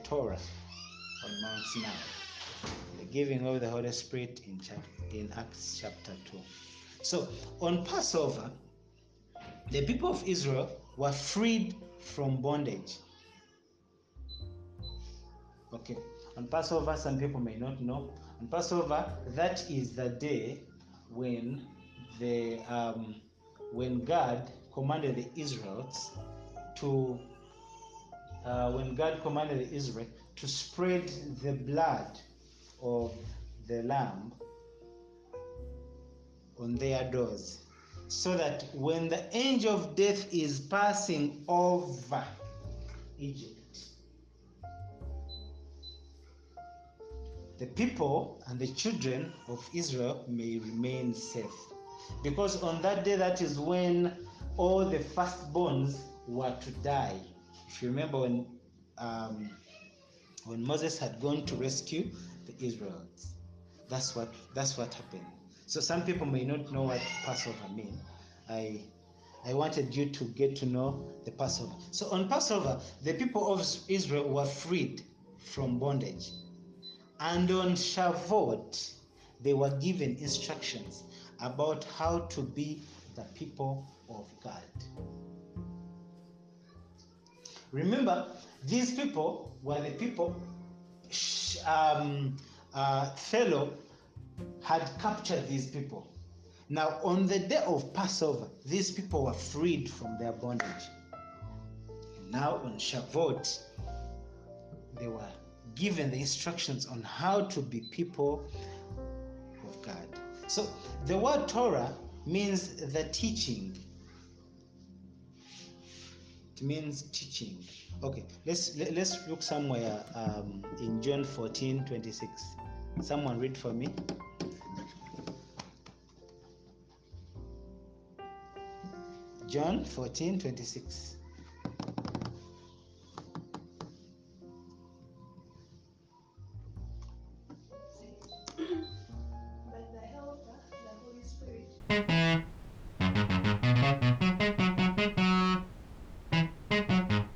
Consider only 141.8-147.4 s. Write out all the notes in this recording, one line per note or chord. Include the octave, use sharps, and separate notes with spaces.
G#3
E3
F#2
G#2
F#2
G#2
B2
B2
C#3
B2
F#3
G#3
F#3
F#3
G#3
F#3
E3
G#3
F#3
G#2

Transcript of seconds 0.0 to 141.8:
Torah on Mount Sinai, the giving of the Holy Spirit in, in Acts chapter 2. So on Passover, the people of Israel were freed from bondage. Okay, on Passover, some people may not know. On Passover, that is the day when the um, when God commanded the Israelites to uh, when God commanded Israel to spread the blood of the lamb on their doors so that when the angel of death is passing over Egypt, the people and the children of Israel may remain safe. Because on that day, that is when all the firstborns were to die. If you remember when um, when Moses had gone to rescue the Israelites, that's what that's what happened. So some people may not know what Passover mean. I I wanted you to get to know the Passover. So on Passover, the people of Israel were freed from bondage. And on Shavuot, they were given instructions about how to be the people of God. Remember, these people were the people um, uh, Pharaoh had captured these people. Now, on the day of Passover, these people were freed from their bondage. Now, on Shavuot, they were given the instructions on how to be people of God. So, the word Torah means the teaching. It means teaching. Okay, let's let, let's look somewhere um, in John 14 26. Someone read for me. John 14 26.